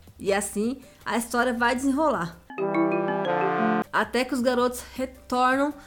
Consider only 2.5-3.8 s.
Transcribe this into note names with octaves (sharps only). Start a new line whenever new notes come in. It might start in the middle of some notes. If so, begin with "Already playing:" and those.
Already playing: C4
E3 G3 G4
E4
F4
C4
D3 F3 C5
G4
A3